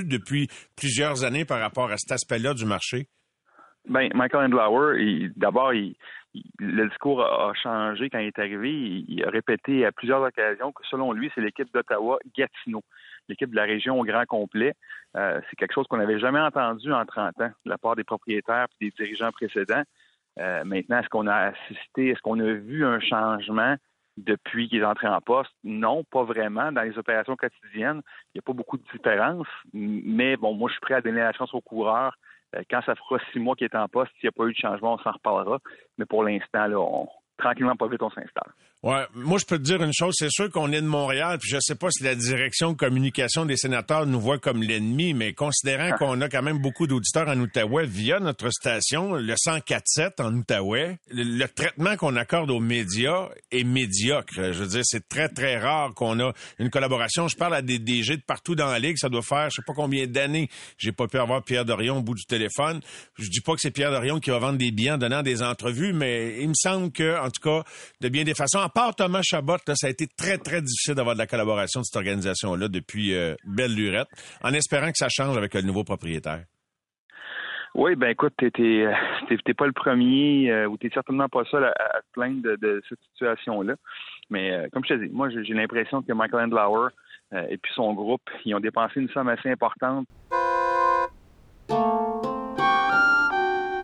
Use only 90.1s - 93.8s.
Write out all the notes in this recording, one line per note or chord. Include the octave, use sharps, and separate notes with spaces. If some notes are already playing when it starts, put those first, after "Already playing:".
F4 B4 C5
A3 A#3 A4
C4
G4 A#4 F#5 G5 C#6
D4 F6
F#4 G5